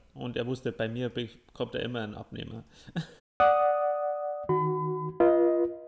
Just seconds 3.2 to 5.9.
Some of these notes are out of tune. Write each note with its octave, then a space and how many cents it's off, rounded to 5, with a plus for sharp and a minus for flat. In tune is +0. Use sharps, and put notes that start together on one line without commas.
D5 +0 F#5 +0 D#6 +0
D#3 +0 F#4 +0 B5 +35
F4 -20 B4 -35 D#5 +10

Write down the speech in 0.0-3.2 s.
Und er wusste, bei mir bekommt er immer einen Abnehmer.